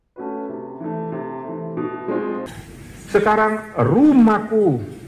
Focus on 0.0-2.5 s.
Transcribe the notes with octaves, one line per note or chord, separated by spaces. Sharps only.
A3 C#4 F#4 B4
C3
E3 A3
C3
E3 A3
B2
G#3 C4 F4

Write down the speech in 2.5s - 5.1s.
Sekarang rumahku